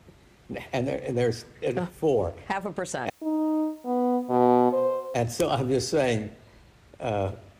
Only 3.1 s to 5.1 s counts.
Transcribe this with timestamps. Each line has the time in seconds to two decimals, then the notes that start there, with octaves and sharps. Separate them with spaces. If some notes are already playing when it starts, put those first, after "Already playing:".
3.22 D#4
3.85 B3
4.30 B2
4.73 C5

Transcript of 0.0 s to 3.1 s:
And, there, and there's four. Half a percent.